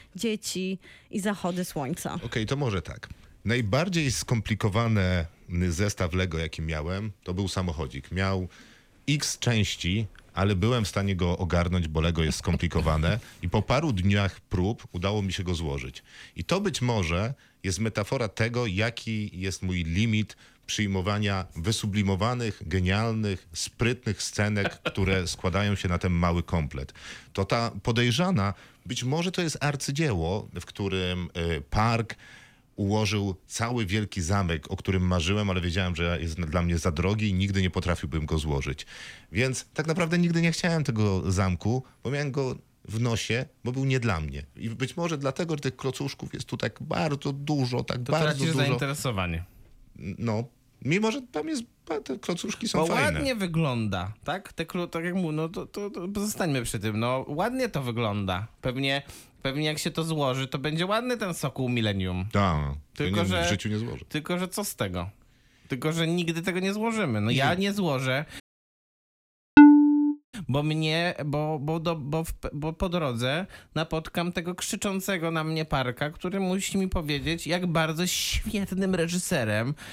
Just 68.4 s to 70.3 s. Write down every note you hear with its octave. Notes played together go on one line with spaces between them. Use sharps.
D4